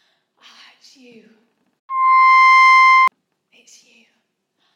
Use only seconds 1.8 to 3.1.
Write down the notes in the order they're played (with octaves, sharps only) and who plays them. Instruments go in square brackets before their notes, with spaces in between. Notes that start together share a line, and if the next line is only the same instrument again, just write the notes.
[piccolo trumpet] C6